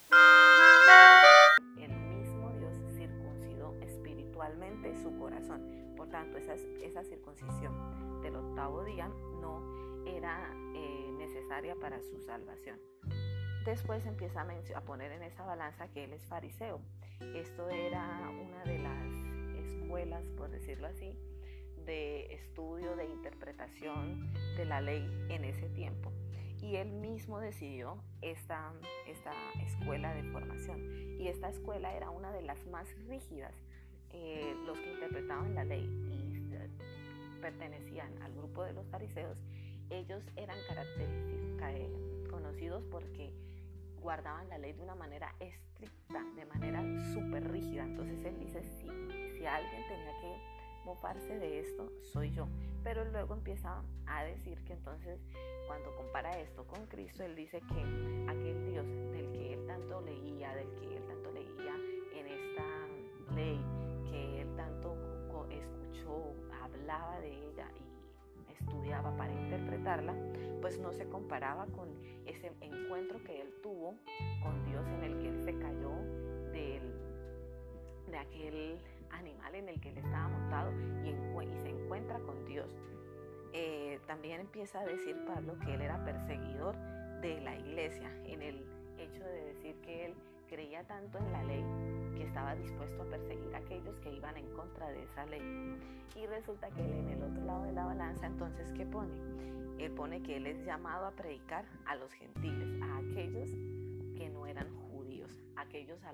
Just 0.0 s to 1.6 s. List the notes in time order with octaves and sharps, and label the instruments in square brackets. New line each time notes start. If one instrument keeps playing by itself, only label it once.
[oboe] D#4 [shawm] C5 [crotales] F6
[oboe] E4
[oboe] F#4 [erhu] F#5 [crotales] G6 A#6 B6
[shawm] D5 [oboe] D#5